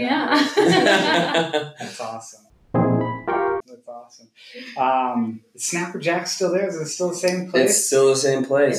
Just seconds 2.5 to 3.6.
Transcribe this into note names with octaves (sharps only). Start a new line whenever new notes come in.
A#2 F3 C4 D#4 E4 G#4
B5
F4 G4 A#4 F5 G5 C#6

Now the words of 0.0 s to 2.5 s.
Yeah. That's awesome.